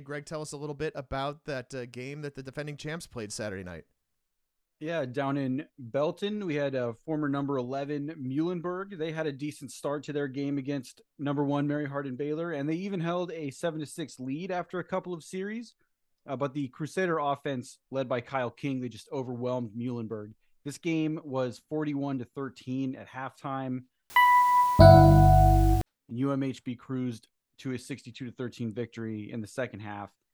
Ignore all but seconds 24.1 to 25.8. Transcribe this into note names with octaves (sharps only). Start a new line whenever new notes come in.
B5
G1 E4 F#5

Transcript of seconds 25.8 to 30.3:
and UMHB cruised to a 62 to 13 victory in the second half.